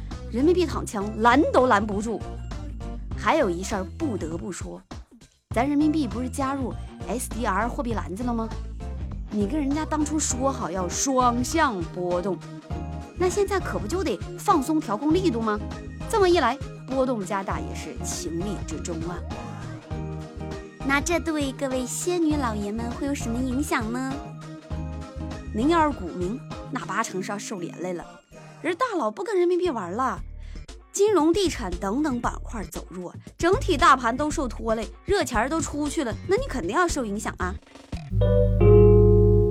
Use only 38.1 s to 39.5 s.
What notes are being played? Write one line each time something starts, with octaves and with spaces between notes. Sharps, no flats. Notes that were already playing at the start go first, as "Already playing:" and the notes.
Already playing: G#1 G#2 F#3
B4 D5
G#1 G#2 F#3 F4 G#4